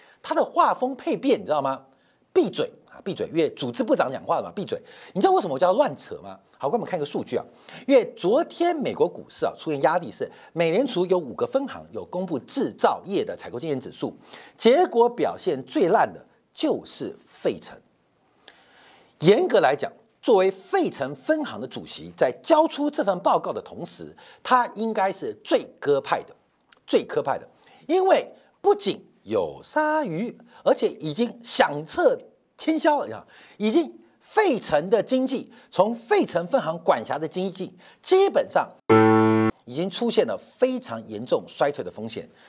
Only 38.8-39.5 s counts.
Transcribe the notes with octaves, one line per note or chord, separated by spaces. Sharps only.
A2 A3